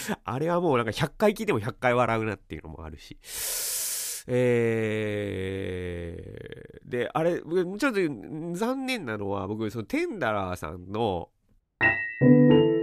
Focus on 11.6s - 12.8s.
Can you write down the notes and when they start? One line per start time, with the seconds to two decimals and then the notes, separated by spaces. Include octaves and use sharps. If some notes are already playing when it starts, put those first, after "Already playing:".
11.81 A#6 B6 E7
12.21 D3 B3
12.48 E3 A4 F7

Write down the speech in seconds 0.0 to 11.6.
あれはもうなんか100回聞いても100回笑うなっていうのもあるし。えー、で、あれ、ちょっと残念なのは、僕、そのテンダラーさんの、